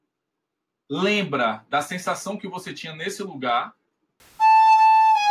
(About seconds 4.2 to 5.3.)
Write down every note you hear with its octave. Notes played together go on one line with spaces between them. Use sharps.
A5
A5
G#5